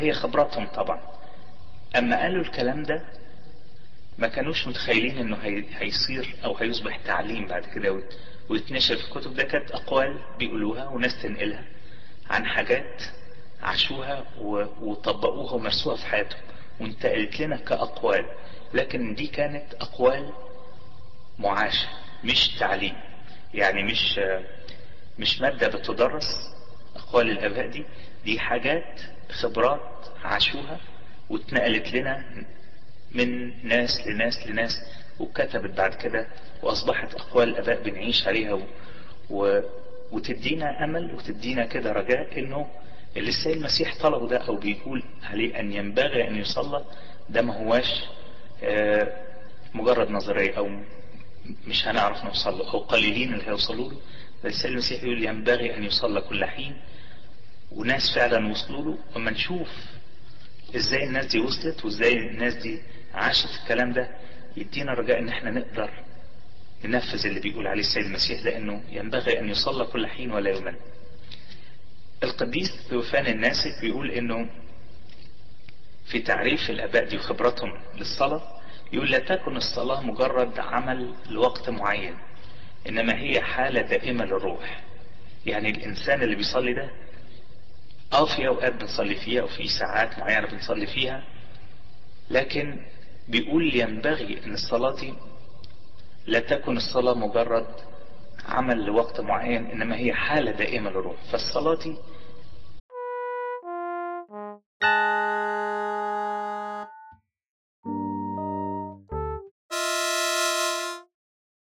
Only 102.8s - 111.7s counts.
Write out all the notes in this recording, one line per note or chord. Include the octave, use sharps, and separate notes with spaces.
B4
F4
G#3
G#3 G#4 A5 F#6 A#6
G2 A#3 D4 A#5
D#5
D2 G4 A4
F4 D#5 E5